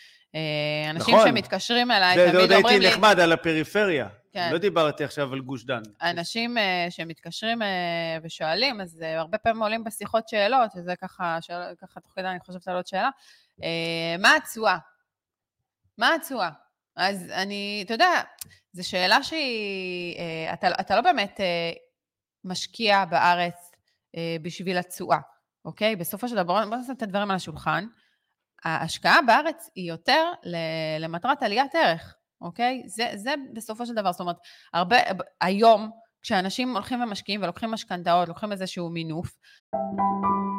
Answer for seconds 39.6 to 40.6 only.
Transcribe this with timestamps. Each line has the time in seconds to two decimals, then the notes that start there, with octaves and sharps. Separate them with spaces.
39.73 G3 E5 G5
39.92 G3
39.98 G5 B5
40.10 G3
40.23 B5 D6
40.29 G3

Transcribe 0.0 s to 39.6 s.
אה, אנשים נכון. שמתקשרים אליי, תמיד אומרים לי... זה עוד הייתי נחמד על הפריפריה. כן. לא דיברתי עכשיו על גוש דן. אנשים uh, שמתקשרים uh, ושואלים, אז uh, הרבה פעמים עולים בשיחות שאלות, שזה ככה, שאל, ככה תוך כדי אני חושבת על עוד שאלה, uh, מה התשואה? מה התשואה? אז אני, אתה יודע, זו שאלה שהיא, uh, אתה, אתה לא באמת uh, משקיע בארץ uh, בשביל התשואה, אוקיי? בסופו של דבר, בוא נעשה את הדברים על השולחן. ההשקעה בארץ היא יותר למטרת עליית ערך, אוקיי? זה, זה בסופו של דבר, זאת אומרת, הרבה, היום, כשאנשים הולכים ומשקיעים ולוקחים משכנתאות, לוקחים איזשהו מינוף,